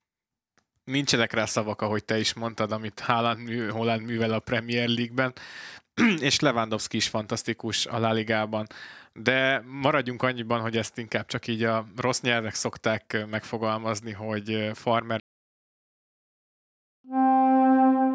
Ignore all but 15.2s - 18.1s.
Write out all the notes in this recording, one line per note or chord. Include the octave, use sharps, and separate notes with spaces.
C4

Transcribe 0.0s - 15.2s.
Nincsenek rá szavak, ahogy te is mondtad, amit Haaland, Holland művel a Premier League-ben, és Lewandowski is fantasztikus a La. De maradjunk annyiban, hogy ezt inkább csak így a rossz nyelvek szokták megfogalmazni, hogy Farmer